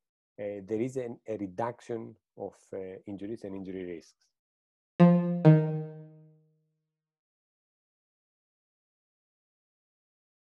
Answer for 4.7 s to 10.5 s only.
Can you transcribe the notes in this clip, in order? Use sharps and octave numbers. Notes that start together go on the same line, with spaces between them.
F3
D#3